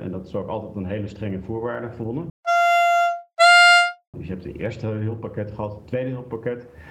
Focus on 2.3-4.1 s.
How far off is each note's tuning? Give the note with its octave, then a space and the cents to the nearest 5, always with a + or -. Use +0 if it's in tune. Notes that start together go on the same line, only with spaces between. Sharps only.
F5 -15
F5 +5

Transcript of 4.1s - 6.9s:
Dus je hebt het eerste hulppakket gehad, het tweede hulppakket.